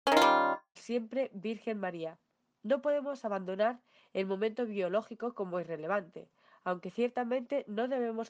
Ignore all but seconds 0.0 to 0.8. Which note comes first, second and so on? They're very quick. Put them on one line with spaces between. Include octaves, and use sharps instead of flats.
C#4 D#3 F4 G3